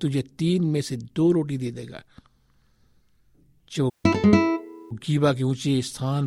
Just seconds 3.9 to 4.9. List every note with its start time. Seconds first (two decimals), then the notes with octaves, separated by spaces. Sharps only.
4.05 E4
4.14 A4
4.24 G#3
4.33 E4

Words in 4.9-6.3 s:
गीबा के ऊँचे स्थान